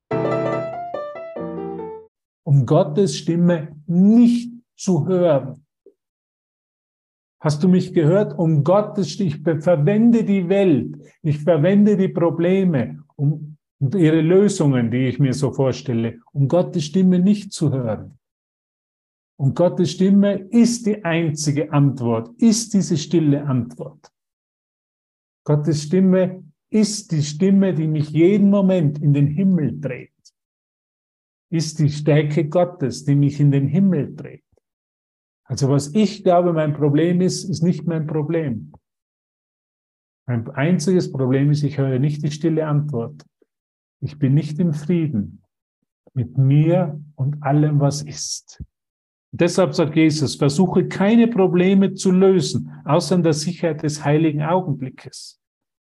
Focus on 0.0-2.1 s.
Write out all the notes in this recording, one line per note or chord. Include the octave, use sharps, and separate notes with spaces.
E1 E2 C3 E3 A3 E5
D5
E5
D5
E5
F5
D5
E5
F2 E3 A#3 D5
G4
A4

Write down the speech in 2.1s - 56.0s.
um Gottes Stimme nicht zu hören. Hast du mich gehört? Um Gottes Stimme, ich verwende die Welt, ich verwende die Probleme, um und ihre Lösungen, die ich mir so vorstelle, um Gottes Stimme nicht zu hören. Und Gottes Stimme ist die einzige Antwort, ist diese stille Antwort. Gottes Stimme ist die Stimme, die mich jeden Moment in den Himmel dreht. Ist die Stärke Gottes, die mich in den Himmel dreht. Also was ich glaube, mein Problem ist, ist nicht mein Problem. Mein einziges Problem ist, ich höre nicht die stille Antwort. Ich bin nicht im Frieden mit mir und allem, was ist. Deshalb sagt Jesus, versuche keine Probleme zu lösen, außer in der Sicherheit des heiligen Augenblickes.